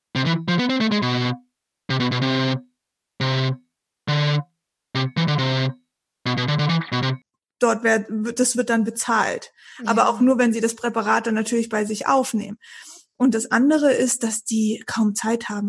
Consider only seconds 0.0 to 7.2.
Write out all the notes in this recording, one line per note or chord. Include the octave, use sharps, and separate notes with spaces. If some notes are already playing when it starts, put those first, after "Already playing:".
C3
E3
F3
B3
C4
A3
G#3
B2
C3
B2
B2
C3
C3
D3
C3
E3
D3
C3
B2
B2
D3
D3
E3
B2
C3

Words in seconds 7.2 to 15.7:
Dort wird, das wird dann bezahlt. Ja. Aber auch nur, wenn sie das Präparat dann natürlich bei sich aufnehmen. Und das andere ist, dass die kaum Zeit haben.